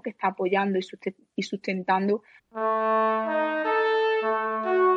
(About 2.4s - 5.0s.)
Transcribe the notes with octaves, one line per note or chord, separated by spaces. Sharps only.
A3
D#4
A4
A3
F#4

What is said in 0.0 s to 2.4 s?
Que está apoyando y sustentando